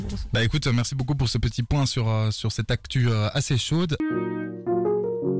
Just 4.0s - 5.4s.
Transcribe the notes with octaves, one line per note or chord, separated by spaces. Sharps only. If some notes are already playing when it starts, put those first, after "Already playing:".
Already playing: D#4
A#2 F#3
A#2 F#3 F4
G#4
A#4
C#3 F#3